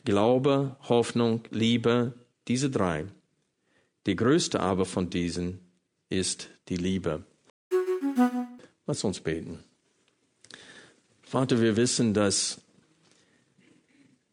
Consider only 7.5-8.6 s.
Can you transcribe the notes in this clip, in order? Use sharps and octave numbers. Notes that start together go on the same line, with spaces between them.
F#4
F#4
C#4
B3
B3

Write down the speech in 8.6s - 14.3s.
Lass uns beten. Vater, wir wissen, dass,